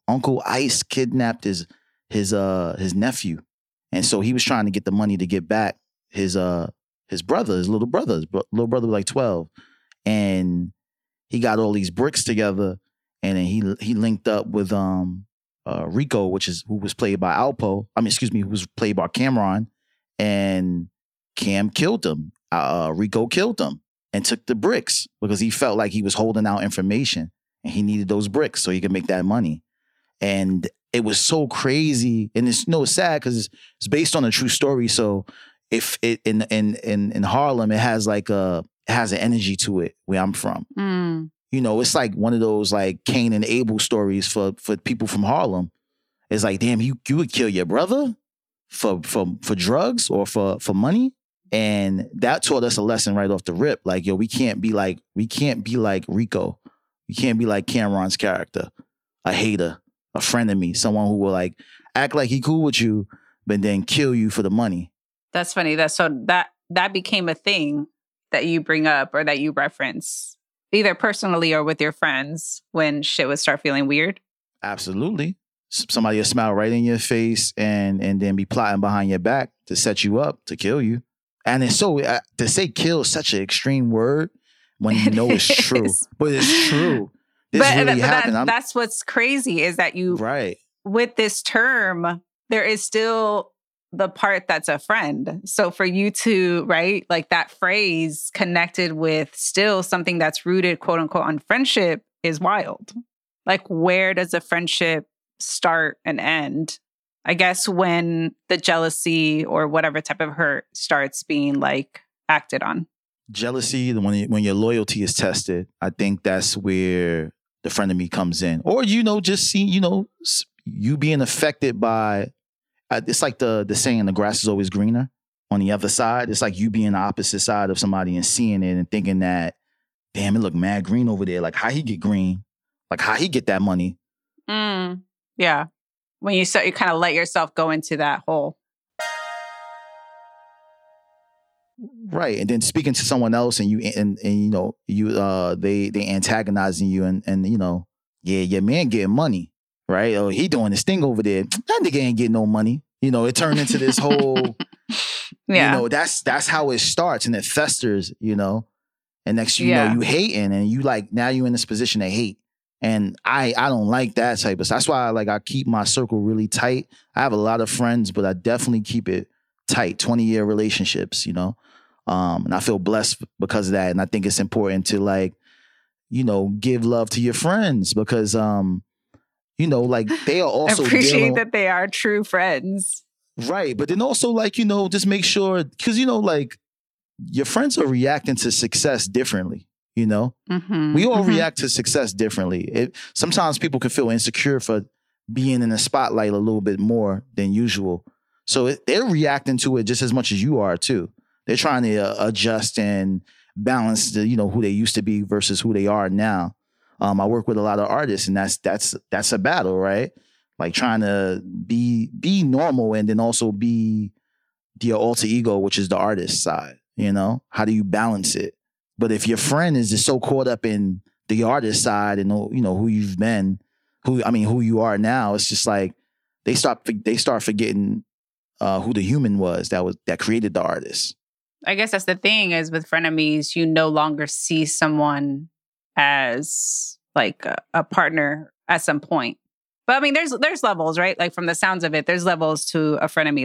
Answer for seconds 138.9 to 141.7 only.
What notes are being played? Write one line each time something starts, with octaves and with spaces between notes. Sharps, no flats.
D#5 F5 G#5 A#5 G6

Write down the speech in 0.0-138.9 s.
Uncle Ice kidnapped his his uh his nephew. And so he was trying to get the money to get back his uh his brother, his little brother, his bro- little brother was like 12. And he got all these bricks together and then he he linked up with um uh Rico, which is who was played by Alpo. I mean, excuse me, who was played by Cam'ron, and Cam killed him. Uh, Rico killed him and took the bricks because he felt like he was holding out information and he needed those bricks so he could make that money. And it was so crazy, and it's no sad because it's, it's based on a true story. So if it in in in in Harlem, it has like a it has an energy to it where I'm from Mm. You know, it's like one of those like Cain and Abel stories for for people from Harlem. It's like, damn, you you would kill your brother for for for drugs or for for money. And that taught us a lesson right off the rip. Like, yo, we can't be like, we can't be like Rico. We can't be like Cam'ron's character, a hater, a friend of me, someone who will like act like he cool with you, but then kill you for the money. That's funny. That so that that became a thing that you bring up or that you reference either personally or with your friends when shit would start feeling weird. Absolutely. Somebody will smile right in your face and and then be plotting behind your back to set you up to kill you. And it's so uh, to say kill is such an extreme word when you It know it's true, but it's true. This but, really but that- happened. That's what's crazy is that you right. with this term, there is still the part that's a friend. So for you to, right, like that phrase connected with still something that's rooted, quote unquote, on friendship is wild. Like, where does a friendship start and end? I guess when the jealousy or whatever type of hurt starts being like acted on. jealousy, when when your loyalty is tested, I think that's where the friend of me comes in. Or you know, just see, you know, you being affected by. It's like the the saying, "The grass is always greener." On the other side, it's like you being the opposite side of somebody and seeing it and thinking that, damn, it look mad green over there. Like how he get green? Like how he get that money? Mm, yeah. When you start, you kind of let yourself go into that hole.